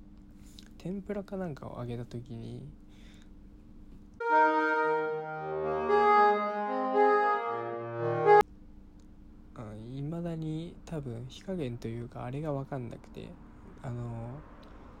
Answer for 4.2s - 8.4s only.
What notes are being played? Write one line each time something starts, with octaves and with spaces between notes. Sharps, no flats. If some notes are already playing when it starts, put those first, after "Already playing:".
Already playing: A#4
D#4
A#4
D#3
D#3
D#2
A#3
G#4
G#3
G#3
C4
G#4
A#3
A#2
A#2
D#3
G#4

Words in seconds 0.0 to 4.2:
天ぷらかなんかを揚げた時に